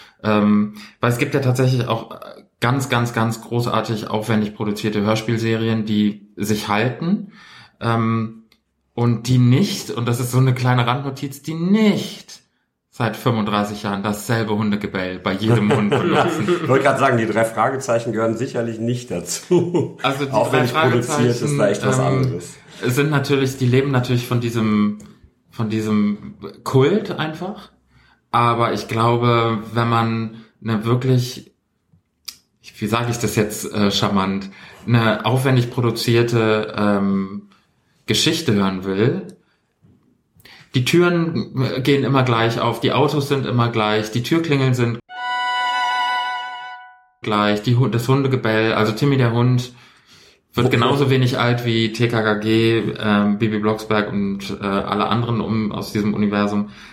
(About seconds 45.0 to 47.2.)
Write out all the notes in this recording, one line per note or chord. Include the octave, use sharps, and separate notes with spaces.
F#5 A5 B5